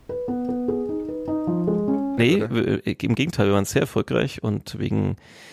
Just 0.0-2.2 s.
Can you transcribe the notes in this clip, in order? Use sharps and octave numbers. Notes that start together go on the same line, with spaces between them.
B4
B3
B3
G#4
D#4
B4
D#4
F3
G#3
C#4